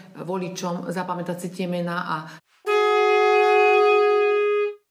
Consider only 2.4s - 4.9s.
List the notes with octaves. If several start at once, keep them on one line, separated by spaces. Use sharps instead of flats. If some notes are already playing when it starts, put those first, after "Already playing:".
F#4 G#4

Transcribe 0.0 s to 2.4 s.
voličom zapamätať si tie mená a